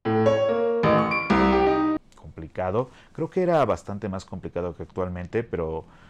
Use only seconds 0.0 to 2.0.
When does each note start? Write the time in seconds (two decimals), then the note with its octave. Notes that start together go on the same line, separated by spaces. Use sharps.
0.05 A2
0.26 C#5
0.48 A#3
0.83 A1
0.98 C#6
1.11 D7
1.30 C2
1.52 G4
1.66 D#4